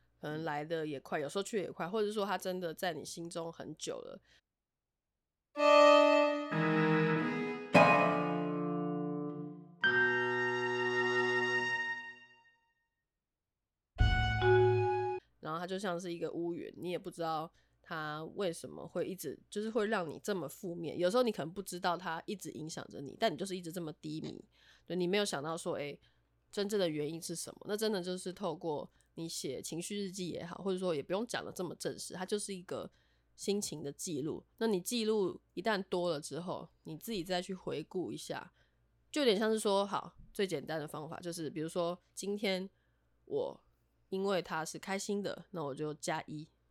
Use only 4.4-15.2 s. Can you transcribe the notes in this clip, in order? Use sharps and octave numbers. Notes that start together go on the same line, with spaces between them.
D4 D#5
D#3 E3 G#3
B3 G#4
D3 F3 D#5 E5 G#5 B5
B2 A#5 G6
A2 F#5
F#4 G#5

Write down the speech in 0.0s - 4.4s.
可能来的也快，有时候去也快，或者说它真的在你心中很久了，